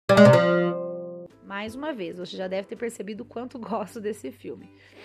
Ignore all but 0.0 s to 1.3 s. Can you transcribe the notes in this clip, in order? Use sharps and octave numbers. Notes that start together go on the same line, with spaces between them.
G3
G#3
C3
F3